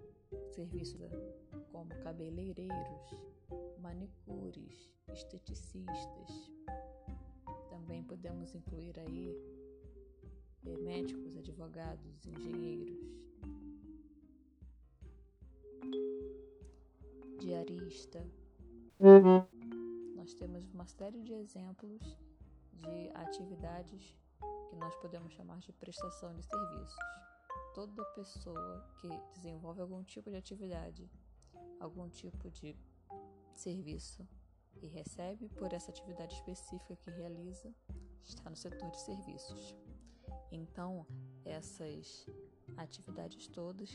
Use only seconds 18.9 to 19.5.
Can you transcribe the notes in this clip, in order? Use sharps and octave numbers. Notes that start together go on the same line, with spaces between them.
G3
F#3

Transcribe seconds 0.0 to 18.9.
serviços como cabeleireiros, manicures, esteticistas. Também podemos incluir aí eh, médicos, advogados, engenheiros, diarista.